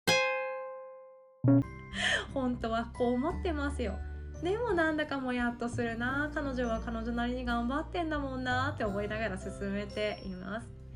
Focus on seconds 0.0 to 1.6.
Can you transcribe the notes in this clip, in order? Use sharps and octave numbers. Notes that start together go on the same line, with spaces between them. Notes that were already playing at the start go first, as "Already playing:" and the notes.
C5 G#5
B2 C#4